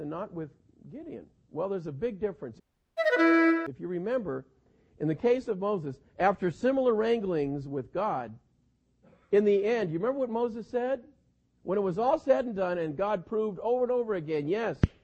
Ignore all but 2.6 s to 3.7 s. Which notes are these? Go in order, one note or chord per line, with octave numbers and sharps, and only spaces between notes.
E5
D#5
B4
E4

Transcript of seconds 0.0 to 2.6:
and not with Gideon? Well, there's a big difference.